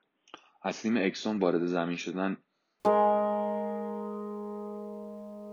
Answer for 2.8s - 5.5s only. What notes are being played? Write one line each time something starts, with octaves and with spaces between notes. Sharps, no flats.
G#3 A#4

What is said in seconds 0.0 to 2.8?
از تیم اکسون وارد زمین شدن